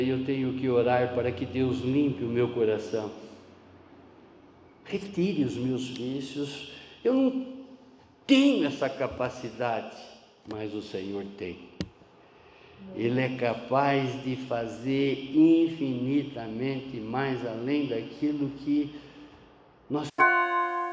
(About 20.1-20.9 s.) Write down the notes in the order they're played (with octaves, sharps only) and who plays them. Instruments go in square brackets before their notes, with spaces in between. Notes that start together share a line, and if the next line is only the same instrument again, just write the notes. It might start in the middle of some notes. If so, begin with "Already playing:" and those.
[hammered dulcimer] F4 C#5 F#5 C6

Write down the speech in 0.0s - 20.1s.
eu tenho que orar para que Deus limpe o meu coração, retire os meus vícios. Eu não tenho essa capacidade, mas o Senhor tem. Ele é capaz de fazer infinitamente mais além daquilo que nós